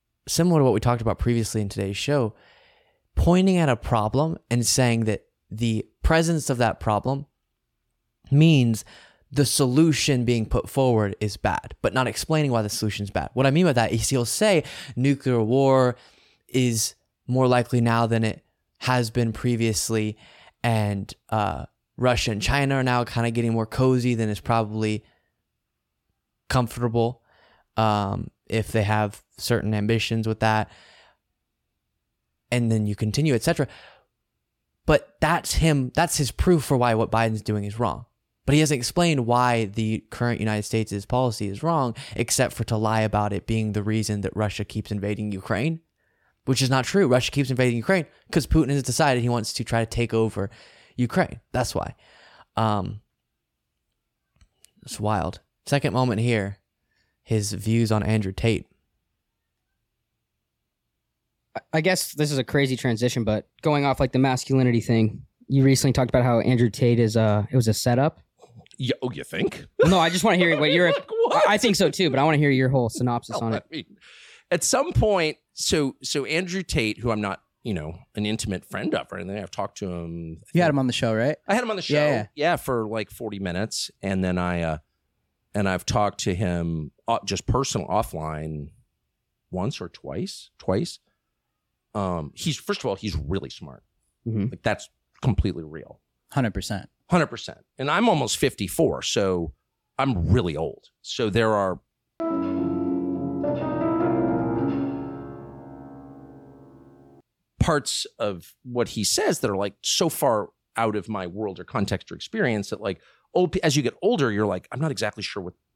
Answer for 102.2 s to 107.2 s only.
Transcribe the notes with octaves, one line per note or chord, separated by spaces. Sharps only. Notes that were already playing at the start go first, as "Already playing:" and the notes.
Already playing: E4 E5
F#2
C#3 F3
F#2
C#3 F3
C2 D4 D5
D#4 D#5
A#2 F3
E4 E5
C2 F4 F5
A#2 F3
C#2